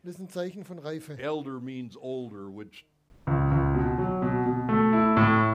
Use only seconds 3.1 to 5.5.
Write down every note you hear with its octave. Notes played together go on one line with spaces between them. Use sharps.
C#2
C#2
B2
F#3
B2
B2
A3
E4
A2